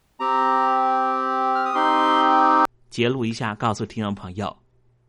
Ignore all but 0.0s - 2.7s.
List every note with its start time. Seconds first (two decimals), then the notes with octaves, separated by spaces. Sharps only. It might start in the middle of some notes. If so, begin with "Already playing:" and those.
0.20 C4 G4 A#5
1.55 F6
1.65 D#6
1.74 C4 D#4 G4 C6